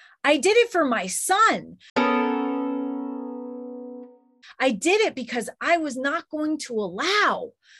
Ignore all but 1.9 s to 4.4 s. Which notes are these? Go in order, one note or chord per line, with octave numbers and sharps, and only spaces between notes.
B3 C#4 A4 A#4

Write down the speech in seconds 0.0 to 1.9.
I did it for my son.